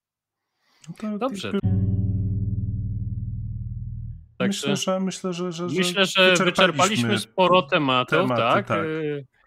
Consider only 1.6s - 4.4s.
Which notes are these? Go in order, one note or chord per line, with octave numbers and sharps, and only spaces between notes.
D#1 G2 F#3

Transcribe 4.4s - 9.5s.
Myślę, że, myślę, że, że, myślę, że wyczerpaliśmy, wyczerpaliśmy sporo tematów, tematy, tak? tak. Y,